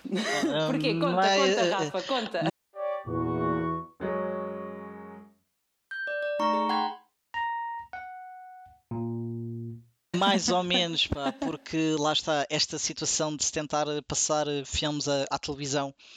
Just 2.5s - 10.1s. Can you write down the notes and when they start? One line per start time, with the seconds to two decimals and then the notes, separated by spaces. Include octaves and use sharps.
2.75 G4 C#5 D5
3.07 E2 A#2 F#4 C#6
4.00 F#2 F#3 G#3 C#4
5.91 G6
6.07 D5
6.23 D5
6.39 A3 D#4 A#5 C#6
6.53 G#4 A#5
6.69 F#5 G5 B5 C6 G#6
7.34 A#5
7.93 F#5
8.91 A#2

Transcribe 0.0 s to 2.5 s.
Porquê? Conta, mais, conta, Rafa, conta.